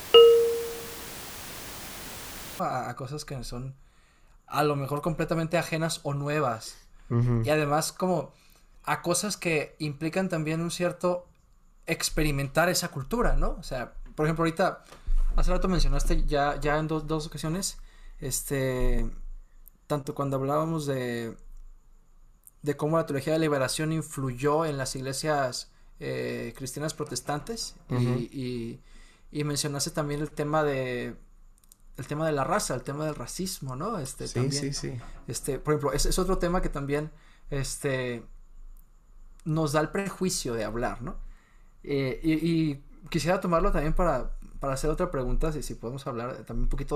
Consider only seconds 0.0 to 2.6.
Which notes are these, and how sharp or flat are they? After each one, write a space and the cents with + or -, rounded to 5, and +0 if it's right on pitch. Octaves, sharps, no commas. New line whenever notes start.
A#4 -5